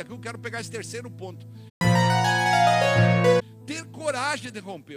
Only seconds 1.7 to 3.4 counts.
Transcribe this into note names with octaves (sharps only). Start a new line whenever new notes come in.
A#2 F3 B5
A#5
F#5
G#5
G#5
F#5
F5
D#5
C#5
A#2 F3
B4